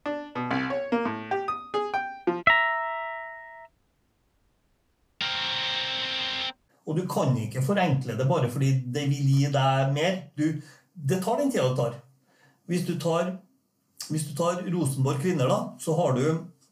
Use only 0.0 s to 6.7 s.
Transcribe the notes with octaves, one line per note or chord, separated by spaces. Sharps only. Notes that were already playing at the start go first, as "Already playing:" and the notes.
D4
B2
C2
C#5
A#3
A2
G4
D#6
G#4
G5
F3
E5 A#5
C4 A#4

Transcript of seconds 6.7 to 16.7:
Og du kan ikke forenkle det bare fordi det vil gi deg mer. Du, det tar den tida det tar. Hvis du tar, hvis du tar Rosenborg kvinner, da, så har du